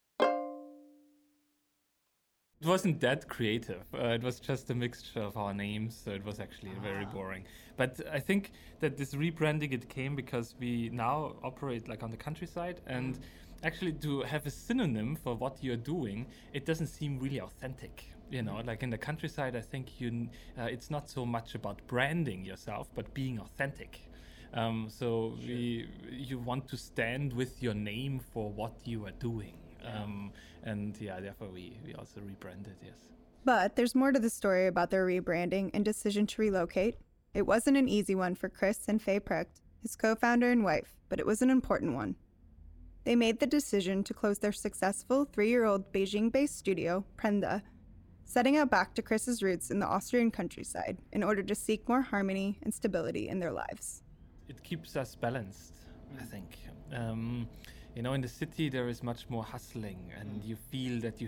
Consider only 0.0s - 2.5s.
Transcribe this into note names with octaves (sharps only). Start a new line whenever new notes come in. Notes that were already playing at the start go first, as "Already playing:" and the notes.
D4 C5 F5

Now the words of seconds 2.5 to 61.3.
It wasn't that creative. Uh, it was just a mixture of our names, so it was actually ah. very boring. But I think that this rebranding it came because we now operate like on the countryside and actually to have a synonym for what you're doing, it doesn't seem really authentic you know like in the countryside i think you uh, it's not so much about branding yourself but being authentic um, so sure. we, you want to stand with your name for what you are doing. Um, and yeah, therefore we, we also rebranded, yes. But there's more to the story about their rebranding and decision to relocate. It wasn't an easy one for Chris and Faye Precht, his co founder and wife, but it was an important one. They made the decision to close their successful three year old Beijing based studio, Penda, setting out back to Chris's roots in the Austrian countryside in order to seek more harmony and stability in their lives it keeps us balanced. I think. Um, you know, in the city there is much more hustling, and you feel that you